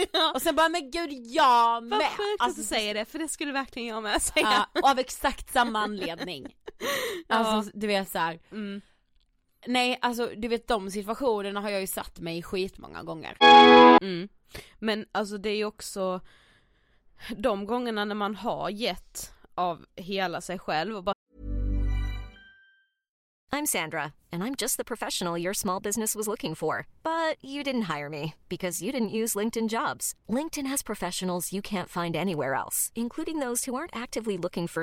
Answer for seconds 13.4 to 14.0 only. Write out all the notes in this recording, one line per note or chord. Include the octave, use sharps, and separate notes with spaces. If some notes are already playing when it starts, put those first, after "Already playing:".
Already playing: B3 E4 G#4 G#5 C#6